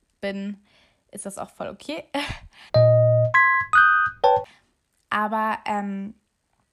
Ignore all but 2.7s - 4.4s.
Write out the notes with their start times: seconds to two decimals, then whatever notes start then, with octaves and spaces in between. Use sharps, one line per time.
2.74 A#2 D#5
3.34 C6 G#6 B6
3.73 D#6 F#6 G6
4.24 B4 C#5 G5 A5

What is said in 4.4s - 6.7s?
aber ähm,